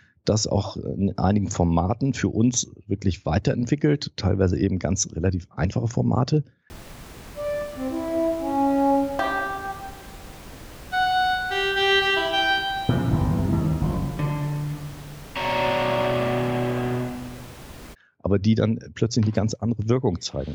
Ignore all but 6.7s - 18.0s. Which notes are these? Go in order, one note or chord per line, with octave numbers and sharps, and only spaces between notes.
D5
C4
E4
C#4
G4
F#5
G4
G4
G4
E4
G5
A#2 C#3 E3 F3
G1 E2 G2
C2 E3
D#2
F#1 A#2 F3
D3
B2 D4 C#5 A#5